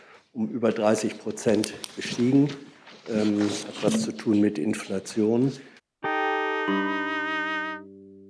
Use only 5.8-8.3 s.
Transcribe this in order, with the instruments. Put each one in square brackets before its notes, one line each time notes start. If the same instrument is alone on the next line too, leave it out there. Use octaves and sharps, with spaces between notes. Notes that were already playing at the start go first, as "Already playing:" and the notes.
[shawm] D#4 [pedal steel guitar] G4 A4 G5
[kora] G2 [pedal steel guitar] B5